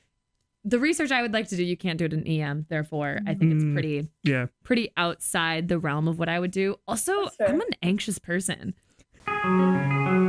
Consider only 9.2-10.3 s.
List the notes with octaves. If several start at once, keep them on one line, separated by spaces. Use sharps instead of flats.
G#4
F#3
C#4
C#3
G#4
F#3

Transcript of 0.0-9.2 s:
the research I would like to do. You can't do it in EM. Therefore, I think it's Mm. pretty Yeah. pretty outside the realm of what I would do. Also, That's. I'm an anxious person.